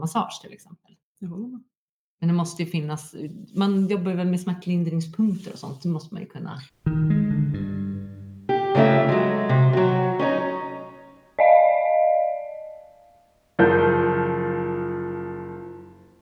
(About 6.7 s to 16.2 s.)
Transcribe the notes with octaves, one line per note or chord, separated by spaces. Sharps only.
D#3
G#3
D3
G2
G4
C#3 F3 A3 A#3 E5
F#3 G#3
C3
F#3 F#4
C#4 D#4 C#5 A#5
D5 D#5 F5
F#1 F3 A#4 G6